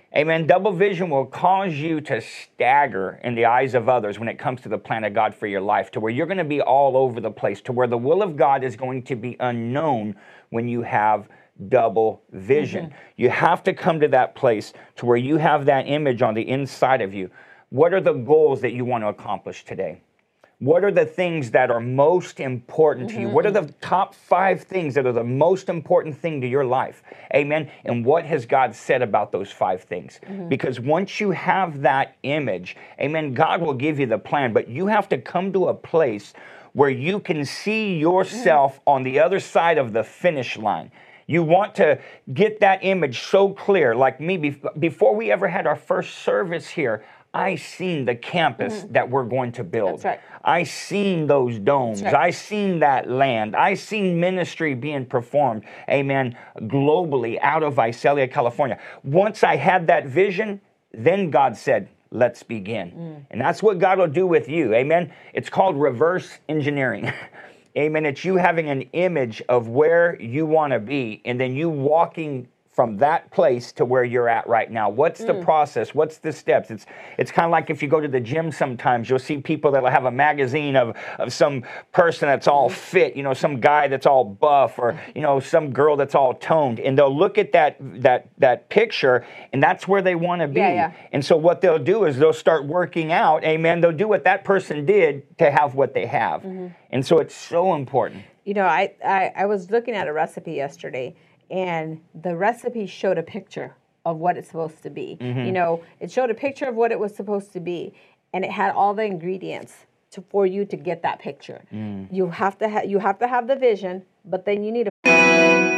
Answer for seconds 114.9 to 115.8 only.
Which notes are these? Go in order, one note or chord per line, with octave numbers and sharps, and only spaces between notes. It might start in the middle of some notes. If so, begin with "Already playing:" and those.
E3 F#3 B3 C4 E4 B4 D#7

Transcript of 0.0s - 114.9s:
Amen. Double vision will cause you to stagger in the eyes of others when it comes to the plan of God for your life, to where you're going to be all over the place, to where the will of God is going to be unknown when you have double vision. Mm-hmm. You have to come to that place to where you have that image on the inside of you. What are the goals that you want to accomplish today? What are the things that are most important mm-hmm. to you? What are the top five things that are the most important thing to your life? Amen. And what has God said about those five things? Mm-hmm. Because once you have that image, amen, God will give you the plan, but you have to come to a place where you can see yourself mm-hmm. on the other side of the finish line. You want to get that image so clear. Like me, before we ever had our first service here, I seen the campus mm-hmm. that we're going to build. That's right. I seen those domes. Right. I seen that land. I seen ministry being performed, amen, globally out of Visalia, California. Once I had that vision, then God said, let's begin. Mm. And that's what God will do with you. Amen. It's called reverse engineering. amen. It's you having an image of where you want to be and then you walking from that place to where you're at right now? What's the mm. process? What's the steps? It's it's kind of like if you go to the gym sometimes, you'll see people that'll have a magazine of, of some person that's all mm. fit, you know, some guy that's all buff or, you know, some girl that's all toned. And they'll look at that that that picture and that's where they want to be. Yeah, yeah. And so what they'll do is they'll start working out, amen. They'll do what that person did to have what they have. Mm-hmm. And so it's so important. You know, I, I, I was looking at a recipe yesterday and the recipe showed a picture of what it's supposed to be. Mm-hmm. You know, it showed a picture of what it was supposed to be, and it had all the ingredients to, for you to get that picture. Mm. You have to ha- you have to have the vision, but then you need to